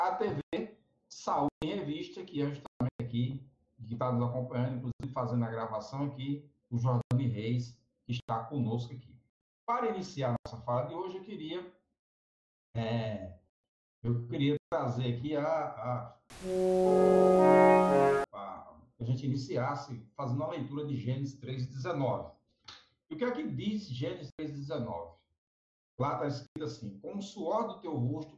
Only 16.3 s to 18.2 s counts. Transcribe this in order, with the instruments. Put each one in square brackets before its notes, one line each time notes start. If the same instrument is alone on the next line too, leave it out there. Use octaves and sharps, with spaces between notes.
[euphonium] F#3
[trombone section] C#2 A#2 G#4
C#3 C#4 D#4
C#3